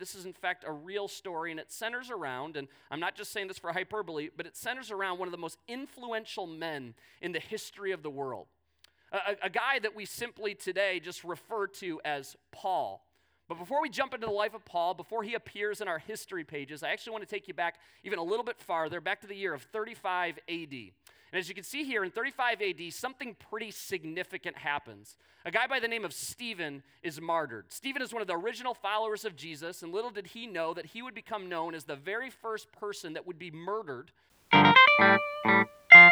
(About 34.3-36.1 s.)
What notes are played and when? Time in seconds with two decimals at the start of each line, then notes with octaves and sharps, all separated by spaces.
34.53 G2 D3 F3 A#4
34.65 A#4
34.76 C5
34.87 D5
34.99 A2 G3
35.45 A2 G3
35.92 F3 F5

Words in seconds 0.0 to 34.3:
This is, in fact, a real story. And it centers around, and I'm not just saying this for hyperbole, but it centers around one of the most influential men in the history of the world. A, a, guy that we simply today just refer to as Paul. But before we jump into the life of Paul, before he appears in our history pages, I actually want to take you back even a little bit farther, back to the year of 35 AD. And as you can see here, in 35 AD, something pretty significant happens. A guy by the name of Stephen is martyred. Stephen is one of the original followers of Jesus, and little did he know that he would become known as the very first person that would be murdered,